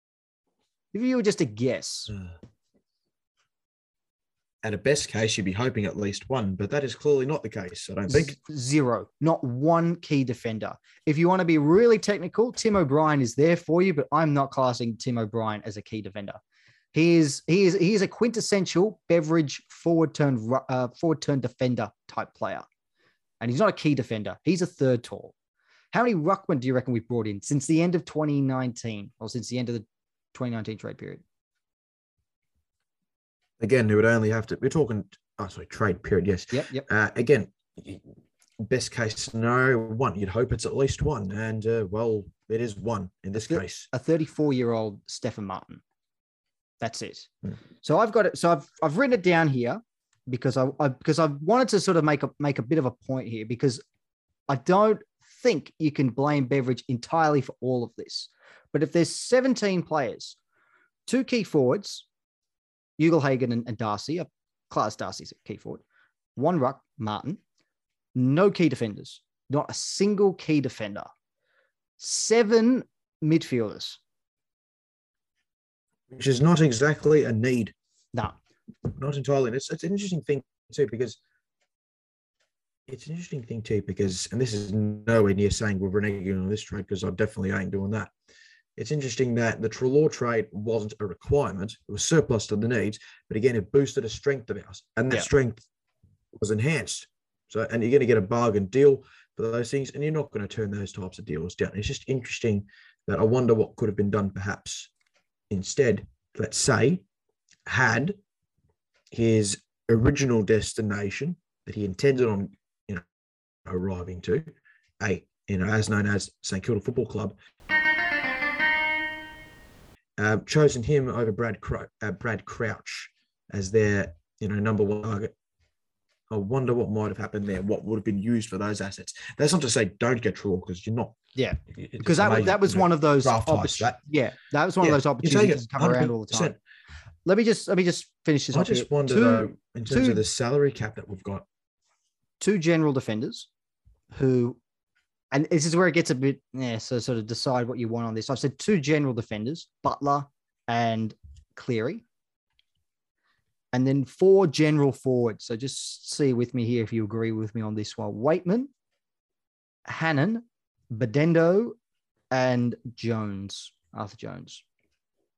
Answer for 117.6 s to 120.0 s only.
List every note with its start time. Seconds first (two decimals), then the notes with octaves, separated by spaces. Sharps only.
117.71 D#4
117.85 D#4
117.98 F4
118.11 D4
118.24 C4
118.42 D4
118.60 D#4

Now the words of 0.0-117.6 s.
If you were just a guess, At a best case, you'd be hoping at least one, but that is clearly not the case. I don't think. Zero, not one key defender. If you want to be really technical, Tim O'Brien is there for you, but I'm not classing Tim O'Brien as a key defender. He is he is he is a quintessential Beveridge forward turn uh, forward turn defender type player, and he's not a key defender. He's a third tall. How many ruckmen do you reckon we've brought in since the end of 2019 or since the end of the 2019 trade period? Again, it would only have to. We're talking. Oh, sorry, trade period. Yes. Yep, yep. Uh, again, best case scenario, one. You'd hope it's at least one, and uh, well, it is one in this Yep. case. a 34 year old Stefan Martin. That's it. Hmm. So I've got it. So I've I've written it down here because I, I because I wanted to sort of make a make a bit of a point here because I don't think you can blame Beveridge entirely for all of this. But if there's 17 players, two key forwards, Ugle-Hagan and, and Darcy, uh, class Darcy's a key forward, one ruck, Martin, no key defenders, not a single key defender, seven midfielders. Which is not exactly a need. No, not entirely. It's, it's an interesting thing too because it's an interesting thing too because, and this is nowhere near saying we're reneging on this trade because I definitely ain't doing that. It's interesting that the Treloar trade wasn't a requirement; it was surplus to the needs. But again, it boosted a strength of ours, and that Yeah. strength was enhanced. So, and you're going to get a bargain deal for those things, and you're not going to turn those types of deals down. It's just interesting that I wonder what could have been done perhaps instead. Let's say had his original destination that he intended on, you know, arriving to, a you know, as known as St Kilda Football Club,